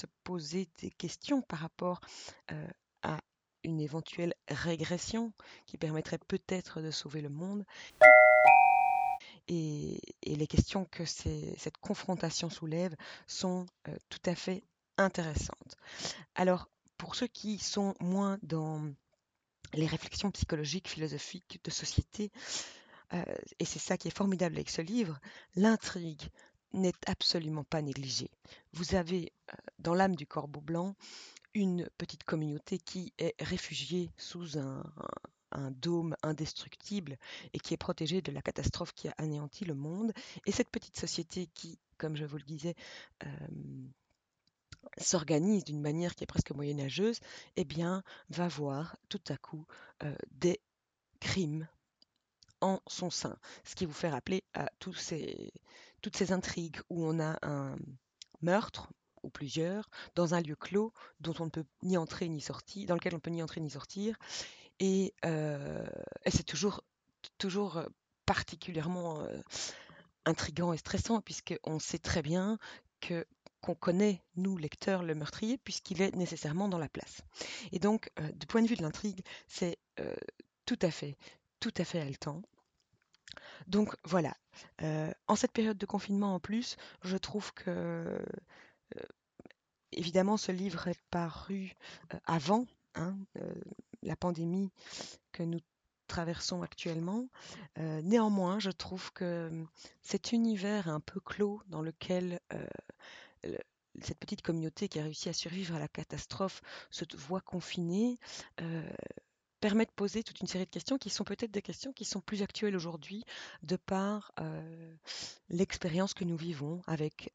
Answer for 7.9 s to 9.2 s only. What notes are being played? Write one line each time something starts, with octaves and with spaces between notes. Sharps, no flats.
D#5 F#5 F6 B6 C7
F#5 G5 A#5 D7 D#7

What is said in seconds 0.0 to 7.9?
se poser des questions par rapport euh, à une éventuelle régression qui permettrait peut-être de sauver le monde.